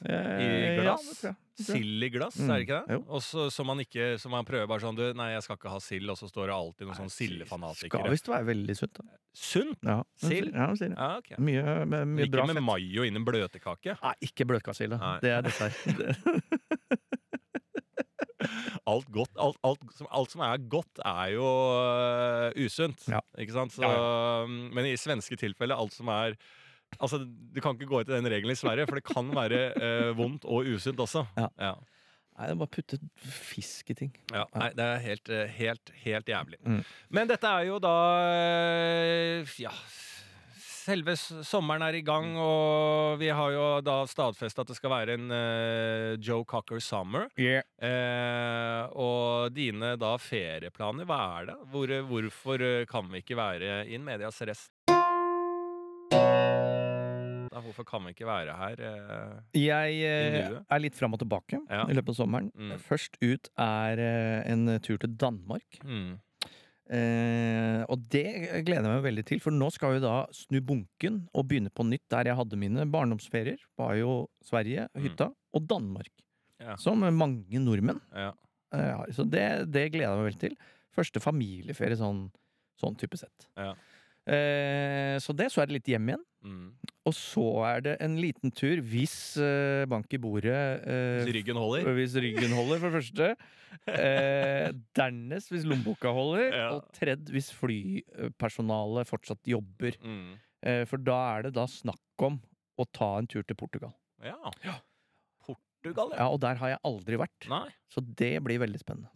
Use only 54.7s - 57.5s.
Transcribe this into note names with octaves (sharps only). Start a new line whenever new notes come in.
F4
B2 F#3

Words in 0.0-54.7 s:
I Eh, ja, glass. jeg. Sild i glass, Mm, er det ikke det? Og så man ikke Så man prøver bare sånn du, Nei, jeg skal ikke ha sild, og så står det alltid noen sånn Skal sildefanatikere. visst være veldig sunt, da. Sunt! Ja. Sild? Ja, sild. ja. okay. ok. Mye, mye Ikke bra med fett. mayo inn i en bløtkake. Nei, ikke bløtkakesild. Det er dessert. Alt, godt, alt, alt, som, alt som er godt, er jo uh, usunt. Ja. Ikke sant? Så, Ja, Men i svenske tilfeller, alt som er Altså, Du kan ikke gå etter den regelen i Sverige, for det kan være øh, vondt og usunt også. Ja. Ja. Nei, det er bare putte fisk i ting. Ja, nei, det er helt, eh, helt, helt jævlig. Mm. Men dette er jo da eh, Ja. Selve sommeren er i gang, og vi har jo da stadfesta at det skal være en uh, Joe Cocker Summer. Eh, og dine da ferieplaner, hva er det? Hvor, hvorfor eh, kan vi ikke være in medias rest?